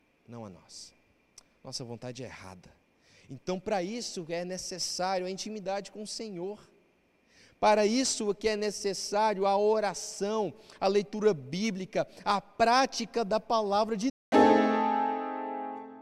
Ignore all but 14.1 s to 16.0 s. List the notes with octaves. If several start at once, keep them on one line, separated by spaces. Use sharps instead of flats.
A3 C4 D#4 G#4 A4